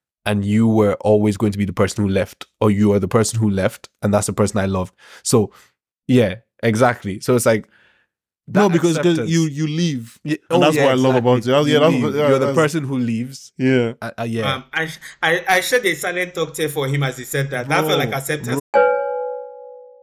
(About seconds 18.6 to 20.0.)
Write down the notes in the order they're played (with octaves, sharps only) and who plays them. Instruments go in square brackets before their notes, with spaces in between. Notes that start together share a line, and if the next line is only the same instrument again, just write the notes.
[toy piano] B4 C#5 G#5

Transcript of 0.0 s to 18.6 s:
and you were always going to be the person who left or you are the person who left and that's the person I love. So yeah, exactly. So it's like no, that because 'cause acceptance- you you leave, Yeah, and oh, that's yeah, what I love about it. exactly. Yeah, You that's, leave. yeah, You're the person who leaves. Yeah, Uh, uh, yeah. Um, I, I I shed a silent talk tear for him as he said that. that felt like acceptance.